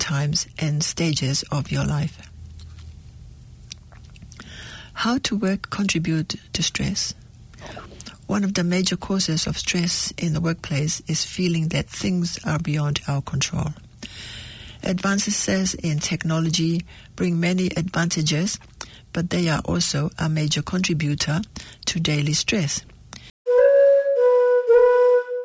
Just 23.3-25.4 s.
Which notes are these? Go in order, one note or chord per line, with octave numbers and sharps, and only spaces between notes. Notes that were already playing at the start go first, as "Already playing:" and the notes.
B4
C#5
B4
A#4
B4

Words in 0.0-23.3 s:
times and stages of your life. How to work contribute to stress? One of the major causes of stress in the workplace is feeling that things are beyond our control. Advances in technology bring many advantages, but they are also a major contributor to daily stress.